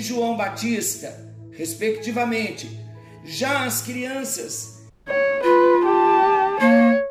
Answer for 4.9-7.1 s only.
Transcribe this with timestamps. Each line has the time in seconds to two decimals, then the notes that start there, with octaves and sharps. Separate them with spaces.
5.09 C#5
5.43 F4 B4
5.86 G4 A5
6.60 A#3 C#5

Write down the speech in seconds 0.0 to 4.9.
João Batista, respectivamente. Já as crianças